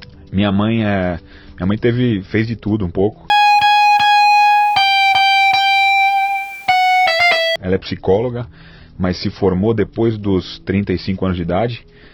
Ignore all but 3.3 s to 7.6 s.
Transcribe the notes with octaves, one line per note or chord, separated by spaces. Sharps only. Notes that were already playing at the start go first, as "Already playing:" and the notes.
Already playing: G#5
G#5
G#5
G5
G5
G5
F#5
E5
F5
E5